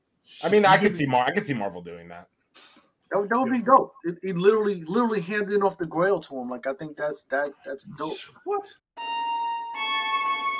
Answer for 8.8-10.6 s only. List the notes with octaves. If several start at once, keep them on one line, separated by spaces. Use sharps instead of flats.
A#5
A5 C#6
C#6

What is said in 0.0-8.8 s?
I mean, I could see Mar. I could see Marvel doing that. That, would- that would be dope. It, it literally literally handing off the Grail to him. Like I think that's that that's dope. What?